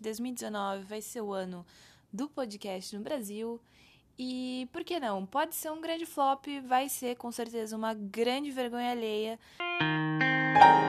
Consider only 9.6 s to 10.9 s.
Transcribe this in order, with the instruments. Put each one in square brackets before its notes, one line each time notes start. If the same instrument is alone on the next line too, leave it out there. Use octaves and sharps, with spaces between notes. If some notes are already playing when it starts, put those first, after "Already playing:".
Already playing: [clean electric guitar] F4
D#3
C4
[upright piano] G#5
[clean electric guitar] D#3 [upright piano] G5 A#5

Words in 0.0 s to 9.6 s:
2019 vai ser o ano do podcast no Brasil. E por que não? Pode ser um grande flop, vai ser com certeza uma grande vergonha alheia,